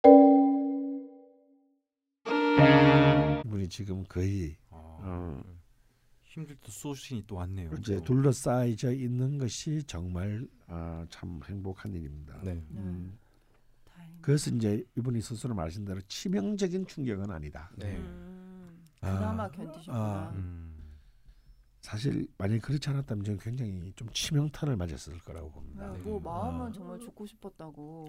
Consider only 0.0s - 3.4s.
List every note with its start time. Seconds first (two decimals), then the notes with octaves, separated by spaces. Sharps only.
0.04 C#4 A#4 B4 D5 G5
2.26 D4 A#4
2.58 D2 C#3 D#5 F5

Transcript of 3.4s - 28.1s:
이분이 지금 거의 어. 어, 힘들 때 수호신이 또 왔네요. 이제 둘러싸여져 있는 것이 정말 아, 참 행복한 일입니다. 네. 음, 다행이다. 그래서 이제 이분이 스스로 말하신 대로 치명적인 충격은 아니다. 네. 음. 아. 그나마 견디셨구나. 아. 음. 사실 만약 그렇지 않았다면 저는 굉장히 좀 치명탄을 맞았을 거라고 봅니다. 네, 네. 뭐 마음은 아. 정말 죽고 싶었다고.